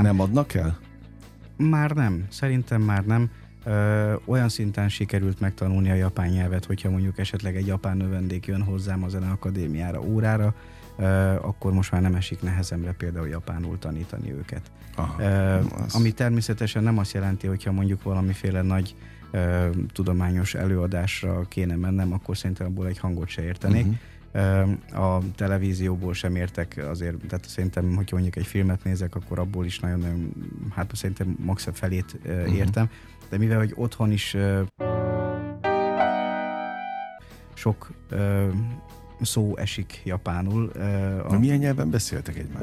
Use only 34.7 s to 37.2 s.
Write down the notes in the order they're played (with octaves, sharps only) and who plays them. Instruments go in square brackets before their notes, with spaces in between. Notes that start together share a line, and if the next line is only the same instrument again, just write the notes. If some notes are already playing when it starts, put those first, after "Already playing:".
[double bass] F2 A2 [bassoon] F#3 [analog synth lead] D4
[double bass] G3 B3 [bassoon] D#4 [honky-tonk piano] G4 [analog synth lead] G5
[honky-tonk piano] E5 F#5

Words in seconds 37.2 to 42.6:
sok szó esik japánul. A... Milyen nyelven beszéltek egymással?